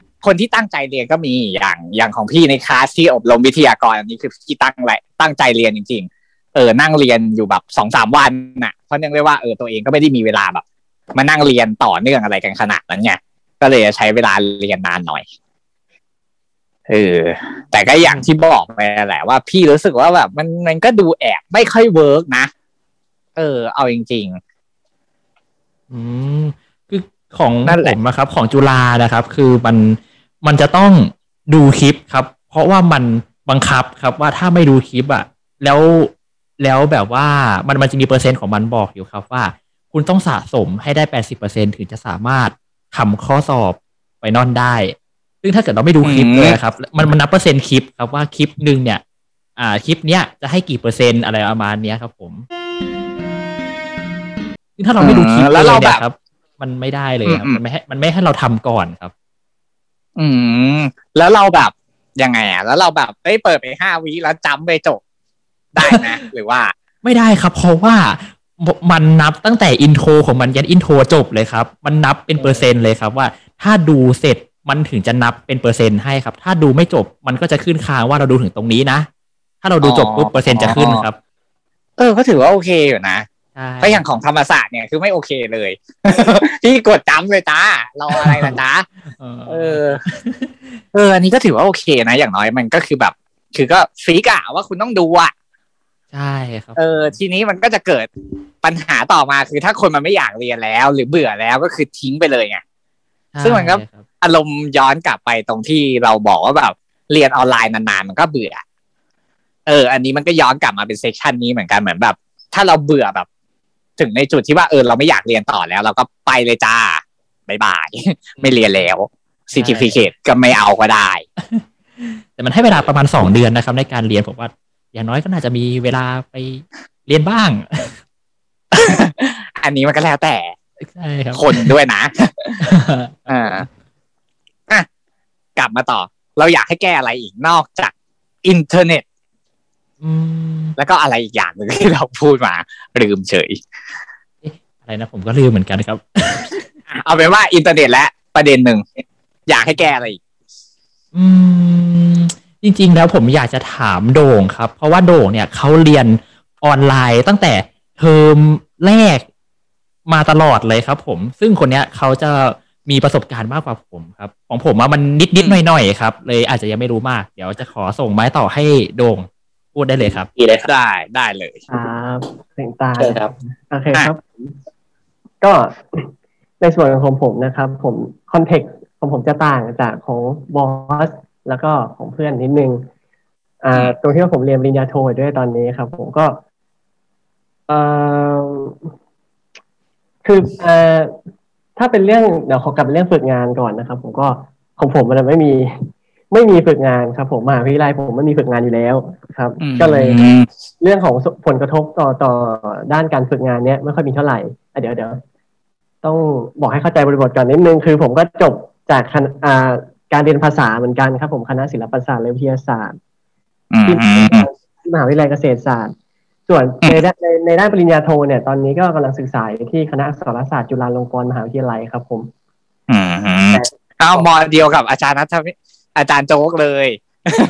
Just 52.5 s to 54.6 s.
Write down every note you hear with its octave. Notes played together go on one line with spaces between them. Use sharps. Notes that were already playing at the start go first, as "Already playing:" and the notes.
Already playing: F4
G3 C4
F3 D#4
C4
F3
G#3 D4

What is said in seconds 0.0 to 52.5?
คนที่ตั้งใจเรียนก็มีอย่างอย่างของพี่ในคลาสที่อบรมวิทยากรอันนี้คือพี่ตั้งแหละตั้งใจเรียนจริง ๆ เออนั่งเรียนอยู่แบบสองสามวันน่ะเพราะเนื่องด้วยว่าเออตัวเองก็ไม่ได้มีเวลาแบบมานั่งเรียนต่อเนื่องอะไรกันขนาดนั้นไงก็เลยใช้เวลาเรียนนานหน่อยเออ แต่ก็อย่างที่บอกไปแหละว่าพี่รู้สึกว่าแบบมันมันก็ดูแอบไม่ค่อย work นะ เออ เอาจริงอืมคือของนั่นแหละผมนะครับของจุฬานะครับ คือมันมันจะต้องดูคลิปครับ เพราะว่ามันบังคับครับว่าถ้าไม่ดูคลิปอะแล้วแล้วแบบว่ามันมันจะมีเปอร์เซ็นต์ของมันบอกอยู่ครับว่าคุณต้องสะสมให้ได้แปดสิบเปอร์เซ็นต์ถึงจะสามารถทำข้อสอบไปนอนได้ซึ่งถ้าเกิดเราไม่ดูคลิปอืมเลยครับ มันมันนับเปอร์เซ็นต์คลิปครับว่าคลิปหนึ่งเนี่ยอ่าคลิปเนี้ยจะให้กี่เปอร์เซ็นต์อะไรประมาณเนี้ยครับ ผม